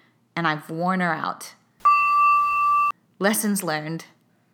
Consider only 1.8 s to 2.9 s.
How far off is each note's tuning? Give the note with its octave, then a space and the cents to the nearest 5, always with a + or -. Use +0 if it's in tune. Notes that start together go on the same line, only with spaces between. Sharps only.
D6 -10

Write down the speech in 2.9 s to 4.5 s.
Lessons learned.